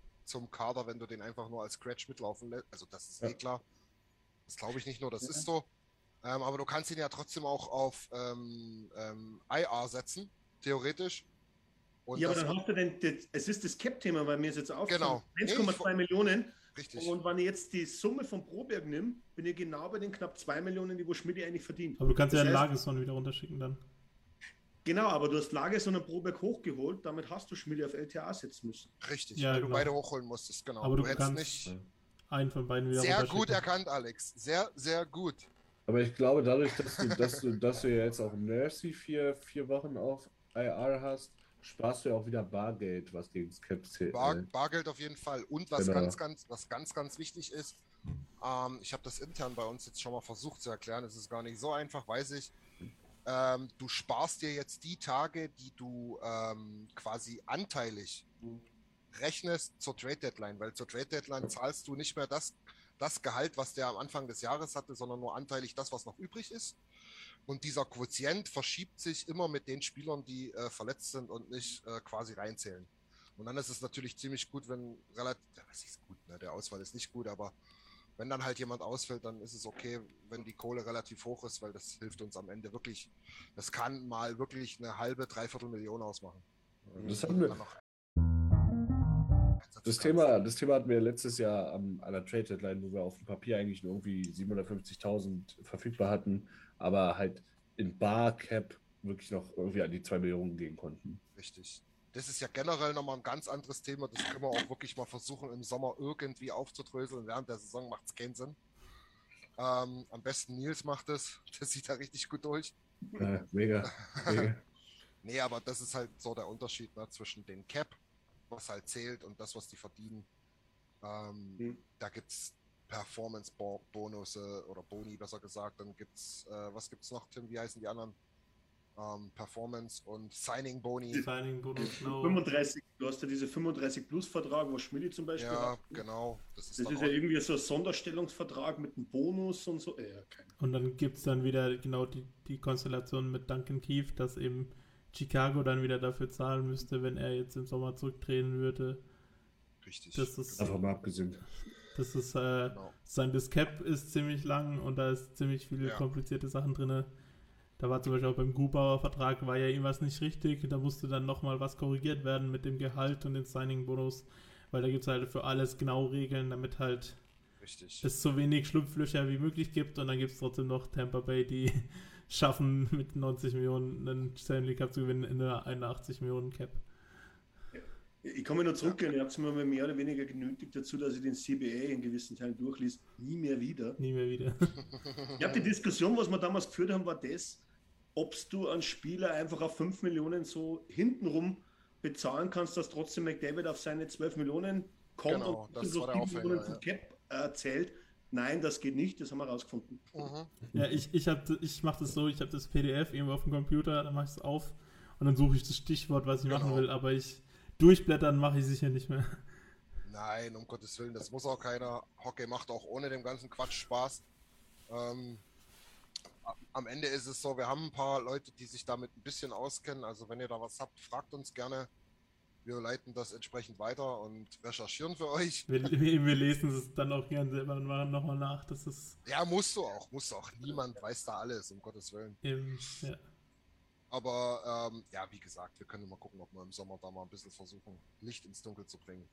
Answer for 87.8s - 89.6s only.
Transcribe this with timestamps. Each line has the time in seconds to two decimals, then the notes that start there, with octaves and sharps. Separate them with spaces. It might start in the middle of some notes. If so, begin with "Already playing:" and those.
88.17 E2
88.51 G#1 F2 A2 D#3
88.68 A3 A#3
88.88 F1 C4
89.01 A1 D#3
89.29 F1 A#1 F#2 D3